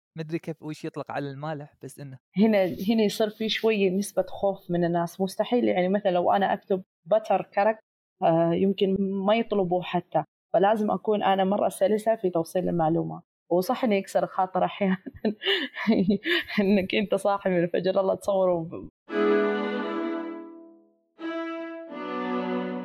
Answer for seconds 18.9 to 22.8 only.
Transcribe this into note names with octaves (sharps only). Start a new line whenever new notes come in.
G#3 B3 D4 E4 G#4
E4
E4
F#3 B3 D4